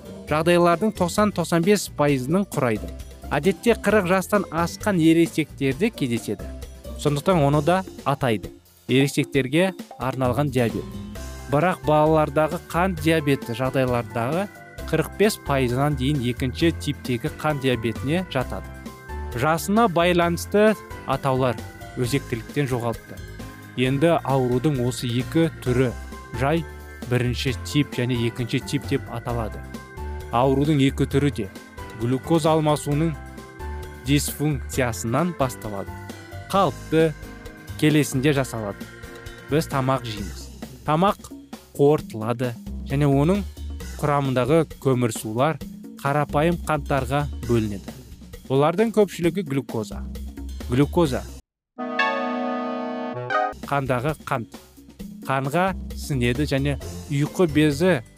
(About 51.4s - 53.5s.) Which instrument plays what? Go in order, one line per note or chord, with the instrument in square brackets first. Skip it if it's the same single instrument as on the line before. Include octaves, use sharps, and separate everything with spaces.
[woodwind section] D#3 A3 B3
[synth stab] C#5 A5
[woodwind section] B2
[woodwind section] C4 D4 G#4 [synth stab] D#5 F#5 G5